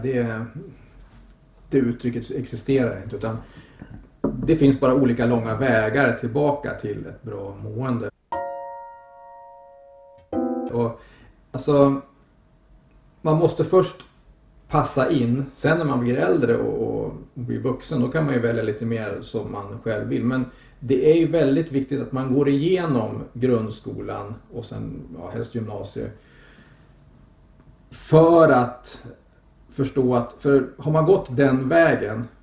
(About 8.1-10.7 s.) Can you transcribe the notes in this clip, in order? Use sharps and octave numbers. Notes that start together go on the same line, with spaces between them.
C#5 F5 A#5
B3 C4 E4 F4 B4 C5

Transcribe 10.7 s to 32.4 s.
Och, alltså, man måste först passa in. Sen när man blir äldre och, och blir vuxen då kan man ju välja lite mer som man själv vill. Men det är ju väldigt viktigt att man går igenom grundskolan och sen ja, helst gymnasiet. För att förstå att, för har man gått den vägen